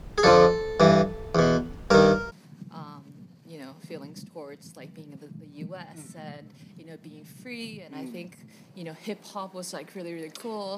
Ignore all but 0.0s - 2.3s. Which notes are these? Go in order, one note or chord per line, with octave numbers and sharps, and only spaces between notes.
G#4
F2 D3 F3 A4
G2 E3
E2 B2
G2 D#3 A#4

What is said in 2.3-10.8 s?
um, you know, feelings towards like being in the, the U.S. Mm. and you know being free, and I think you know hip hop was like really really cool.